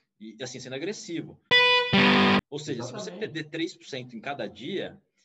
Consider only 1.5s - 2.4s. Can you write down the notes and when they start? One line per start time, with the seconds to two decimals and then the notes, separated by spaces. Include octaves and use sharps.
1.52 B4
1.93 G3 B3